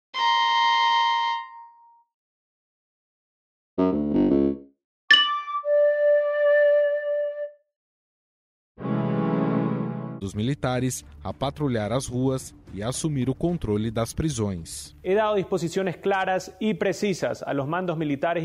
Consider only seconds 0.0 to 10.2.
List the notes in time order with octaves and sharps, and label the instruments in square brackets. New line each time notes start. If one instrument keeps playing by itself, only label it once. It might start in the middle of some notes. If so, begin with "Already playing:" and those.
[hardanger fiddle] A#5 C6
[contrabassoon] F#2
D2
G1
C#2
[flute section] D6 [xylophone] A6 F#7
[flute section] D5
[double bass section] C3 E3 F#3 G#3 A3 C#4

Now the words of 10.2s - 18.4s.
os militares a patrulhar as ruas e assumir o controle das prisões. He dado disposições claras e precisas a los mandos militares